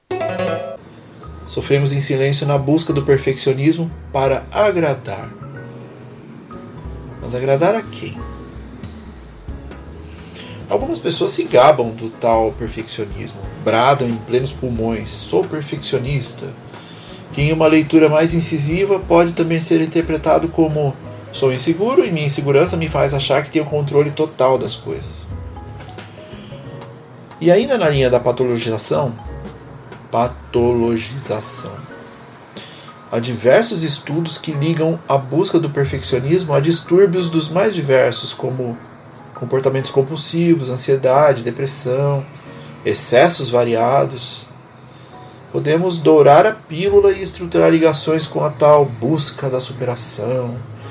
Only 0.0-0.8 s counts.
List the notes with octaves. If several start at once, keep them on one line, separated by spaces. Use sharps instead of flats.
F#4
E4
F#3
F#3
E3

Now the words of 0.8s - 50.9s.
Sofremos em silêncio na busca do perfeccionismo para agradar. Mas agradar a quem? Algumas pessoas se gabam do tal perfeccionismo, bradam em plenos pulmões: sou perfeccionista. Que em uma leitura mais incisiva pode também ser interpretado como Sou inseguro e minha insegurança me faz achar que tenho controle total das coisas. E ainda na linha da patologização, patologização. Há diversos estudos que ligam a busca do perfeccionismo a distúrbios dos mais diversos, como comportamentos compulsivos, ansiedade, depressão, excessos variados. Podemos dourar a pílula e estruturar ligações com a tal busca da superação,